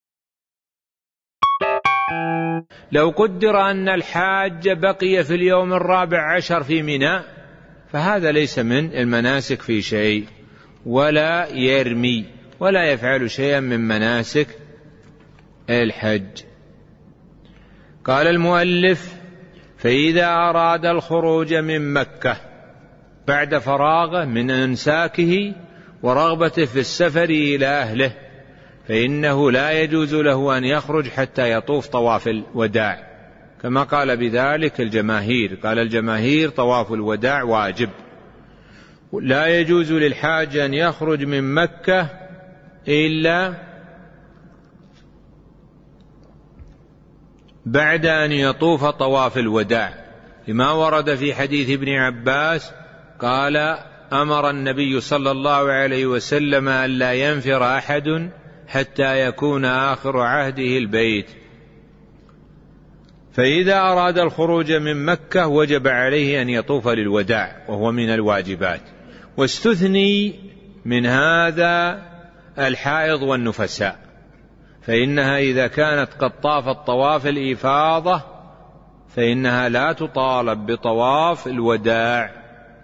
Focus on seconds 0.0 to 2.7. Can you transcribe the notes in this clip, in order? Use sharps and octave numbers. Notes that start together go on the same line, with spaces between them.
C#6
G4 C#5 D#5 E5 A5
G5 C#6
E3 G5 G#5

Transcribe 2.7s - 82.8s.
لو قدر أن الحاج بقي في اليوم الرابع عشر في منى فهذا ليس من المناسك في شيء ولا يرمي ولا يفعل شيئا من مناسك الحج. قال المؤلف فإذا أراد الخروج من مكة بعد فراغه من أنساكه ورغبته في السفر إلى أهله فإنه لا يجوز له أن يخرج حتى يطوف طواف الوداع. كما قال بذلك الجماهير. قال الجماهير طواف الوداع واجب. لا يجوز للحاج أن يخرج من مكة إلا بعد أن يطوف طواف الوداع. لما ورد في حديث ابن عباس قال أمر النبي صلى الله عليه وسلم ألا ينفر أحد حتى يكون آخر عهده البيت. فإذا أراد الخروج من مكة وجب عليه أن يطوف للوداع وهو من الواجبات. واستثني من هذا الحائض والنفساء. فإنها إذا كانت قد طافت طواف الإفاضة فإنها لا تطالب بطواف الوداع.